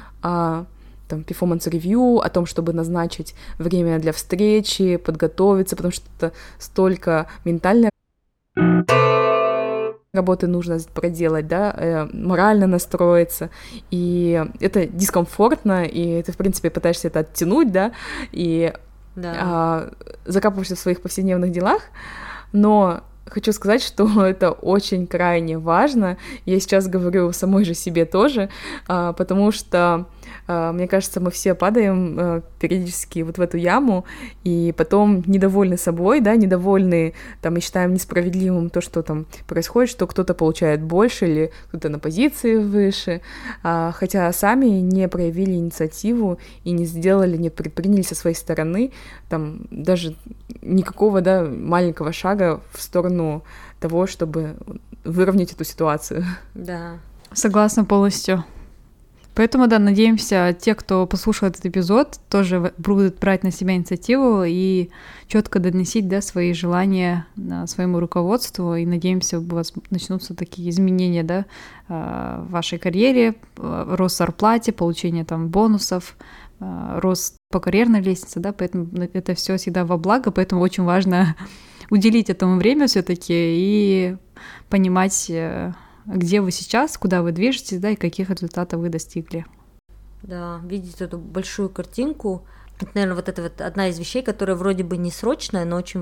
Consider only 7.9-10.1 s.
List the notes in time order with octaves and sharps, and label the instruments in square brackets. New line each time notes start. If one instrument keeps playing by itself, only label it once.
[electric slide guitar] F3 D#4 F#4
[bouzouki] C3 A3 [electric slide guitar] B4